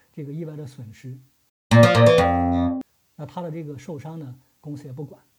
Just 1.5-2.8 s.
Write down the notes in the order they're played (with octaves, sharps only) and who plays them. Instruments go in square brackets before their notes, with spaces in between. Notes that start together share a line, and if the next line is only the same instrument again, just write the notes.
[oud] A#2
F3
A#2
E3
F2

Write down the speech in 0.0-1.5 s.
这个意外的损失，